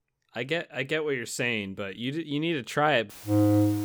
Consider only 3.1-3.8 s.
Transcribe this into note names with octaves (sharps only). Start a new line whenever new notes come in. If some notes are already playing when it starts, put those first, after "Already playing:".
G#2